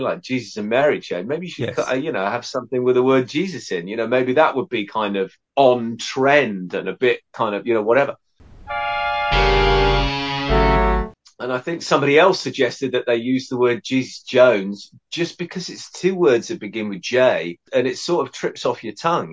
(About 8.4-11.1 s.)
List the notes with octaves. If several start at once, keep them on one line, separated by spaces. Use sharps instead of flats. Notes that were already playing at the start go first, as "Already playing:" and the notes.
D5 F5 G#5
F#1 G2 A#2 C#3
G#1 F#3 A3 E4 G4 C#5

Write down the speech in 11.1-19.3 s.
And I think somebody else suggested that they use the word Jesus Jones just because it's two words that begin with J and it sort of trips off your tongue,